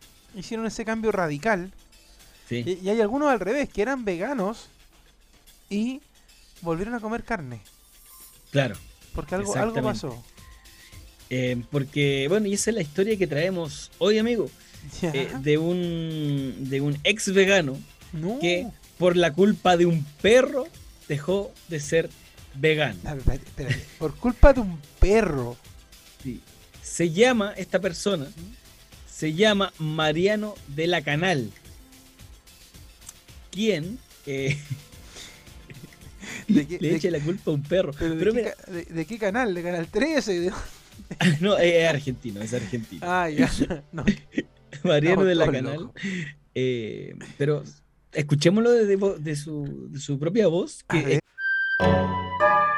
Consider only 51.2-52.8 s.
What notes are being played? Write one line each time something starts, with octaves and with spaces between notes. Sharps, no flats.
G6
F#2 F#3 A4 B5
D5 G#5 D6